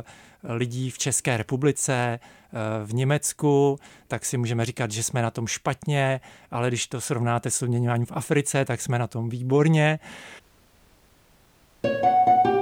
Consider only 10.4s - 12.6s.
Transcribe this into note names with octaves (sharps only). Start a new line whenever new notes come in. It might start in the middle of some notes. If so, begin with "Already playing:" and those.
C#5
F#5
F#5
G4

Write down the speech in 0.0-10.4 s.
lidí v České republice, v Německu, tak si můžeme říkat, že jsme na tom špatně, ale když to srovnáte s odměňováním v Africe, tak jsme na tom výborně.